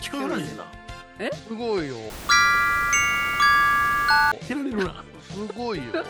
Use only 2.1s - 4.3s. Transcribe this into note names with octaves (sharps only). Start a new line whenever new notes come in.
D6 F6 G#6 B6 D7
C#7 F7
D6 G#6
A5 F#6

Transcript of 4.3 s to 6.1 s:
蹴られるな。すごいよ。